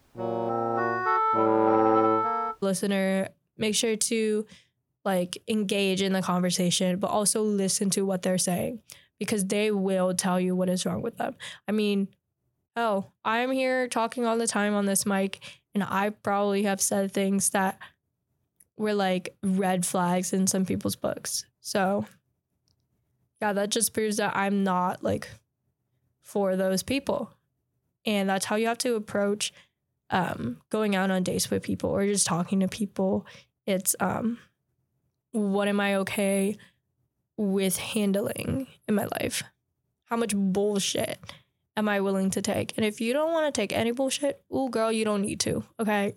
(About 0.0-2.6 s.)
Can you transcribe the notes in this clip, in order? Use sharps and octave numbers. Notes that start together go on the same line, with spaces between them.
A#2 F#3
C4
F#4
A4
A2 G3
C4
A4
A#3